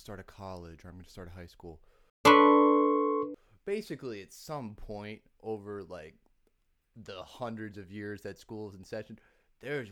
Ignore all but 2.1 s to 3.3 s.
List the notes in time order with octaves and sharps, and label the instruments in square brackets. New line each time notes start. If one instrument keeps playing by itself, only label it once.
[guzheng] D4 B4 [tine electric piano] A4 C6 C#6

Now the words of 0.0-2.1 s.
start a college or i'm going to start a high school